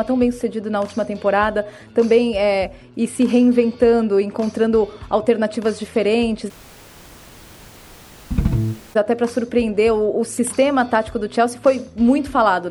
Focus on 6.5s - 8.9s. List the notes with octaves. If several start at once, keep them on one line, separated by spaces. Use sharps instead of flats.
B3
D#3
E3
A2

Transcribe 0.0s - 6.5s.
tão bem sucedido na última temporada, também é, ir se reinventando, encontrando alternativas diferentes,